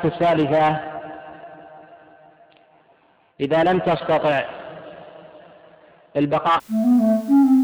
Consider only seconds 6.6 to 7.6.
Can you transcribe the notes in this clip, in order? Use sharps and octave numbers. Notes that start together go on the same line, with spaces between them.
A3
B3
A3
C#4
C4